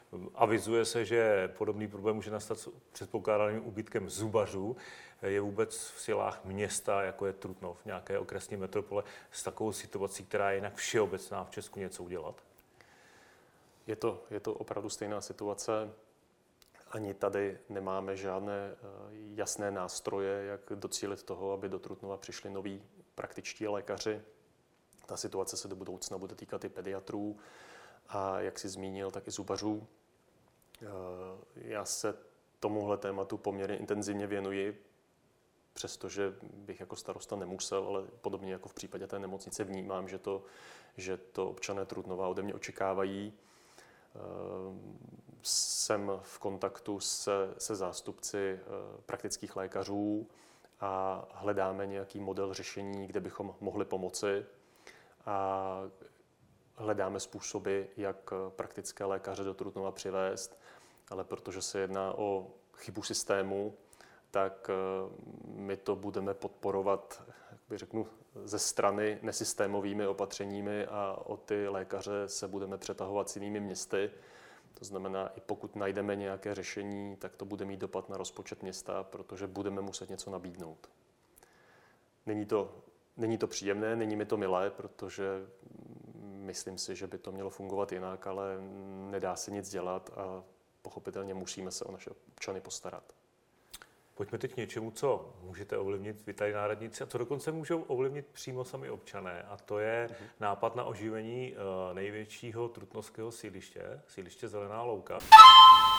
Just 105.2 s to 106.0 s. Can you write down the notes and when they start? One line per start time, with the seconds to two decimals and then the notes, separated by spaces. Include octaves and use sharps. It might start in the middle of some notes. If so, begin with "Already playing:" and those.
105.31 A5
105.37 E6
105.43 C6